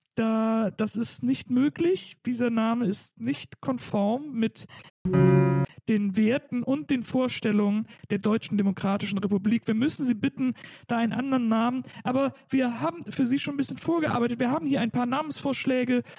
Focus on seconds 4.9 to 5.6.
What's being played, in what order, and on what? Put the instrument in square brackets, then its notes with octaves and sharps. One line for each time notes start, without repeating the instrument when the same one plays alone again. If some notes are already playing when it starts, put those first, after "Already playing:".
[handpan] F#3
[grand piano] C#3 [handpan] F3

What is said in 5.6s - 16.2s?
den Werten und den Vorstellungen der Deutschen Demokratischen Republik. Wir müssen Sie bitten, da einen anderen Namen. Aber wir haben für Sie schon ein bisschen vorgearbeitet. Wir haben hier ein paar Namensvorschläge